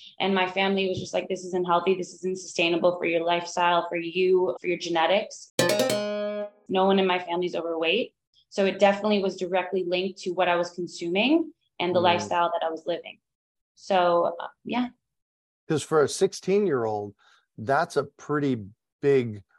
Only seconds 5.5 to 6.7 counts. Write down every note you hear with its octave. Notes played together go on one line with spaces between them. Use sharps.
F3
G#3
C4
G#3